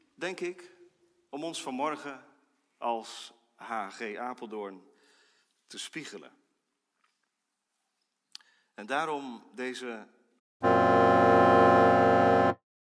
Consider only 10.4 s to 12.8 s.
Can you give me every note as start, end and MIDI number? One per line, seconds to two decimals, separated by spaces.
10.63 12.50 42
10.63 12.50 46
10.63 12.50 60
10.63 12.50 65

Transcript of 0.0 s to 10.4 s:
denk ik, om ons vanmorgen als HG Apeldoorn te spiegelen. En daarom deze